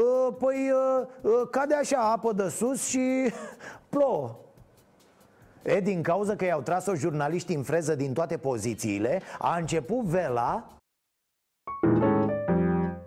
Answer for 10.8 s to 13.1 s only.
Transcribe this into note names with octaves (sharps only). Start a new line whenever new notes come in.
C#6
E2 A#2 D#3 E3 G#3
A2 D#3 G#3 C#4 D#4 A4
D5
F2 G3